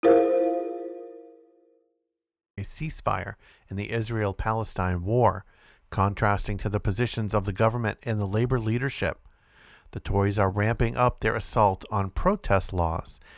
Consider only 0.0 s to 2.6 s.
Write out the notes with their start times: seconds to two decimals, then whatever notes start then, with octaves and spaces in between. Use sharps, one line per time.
0.03 E4 F4 G#4 A#4 C5 F5